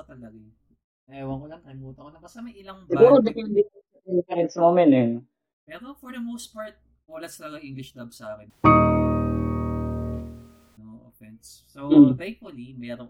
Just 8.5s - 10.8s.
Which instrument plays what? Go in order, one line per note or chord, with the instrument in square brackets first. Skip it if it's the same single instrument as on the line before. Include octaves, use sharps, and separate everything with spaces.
[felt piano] D#1 D#4 C#6 D#6 C#7